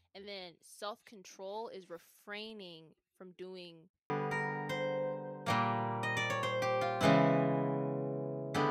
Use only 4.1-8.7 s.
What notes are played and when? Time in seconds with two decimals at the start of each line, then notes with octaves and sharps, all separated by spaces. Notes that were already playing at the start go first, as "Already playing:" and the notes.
Already playing: D3 G3 B3 G#4
4.31 A#4
4.69 C5
5.46 A#2 G3 A#3
6.03 D#5
6.17 D5
6.30 C#5
6.43 C5
6.62 G4
6.81 F4
7.01 C#3 E3 G#3 B3 E4
8.54 D3 G#3 B3 E4 G4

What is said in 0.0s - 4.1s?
and then self-control is refraining from doing